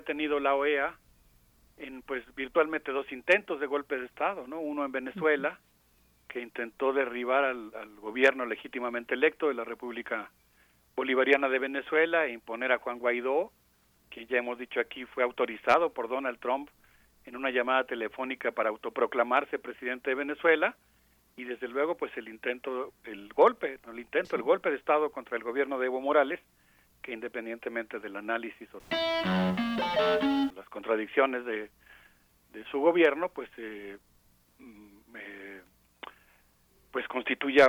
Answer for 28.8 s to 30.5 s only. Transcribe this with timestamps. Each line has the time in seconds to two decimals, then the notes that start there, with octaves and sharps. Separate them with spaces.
28.92 E4
29.25 F#2
29.59 A#3
29.79 C5 A5
29.96 A4 D#5
30.22 C#4